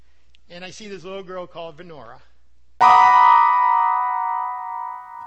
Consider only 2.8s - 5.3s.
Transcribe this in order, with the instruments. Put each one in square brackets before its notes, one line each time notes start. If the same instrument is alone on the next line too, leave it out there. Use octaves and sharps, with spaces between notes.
[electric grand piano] F#5 A#5 B5 D6 D#6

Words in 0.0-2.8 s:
and I see this little girl called Venora.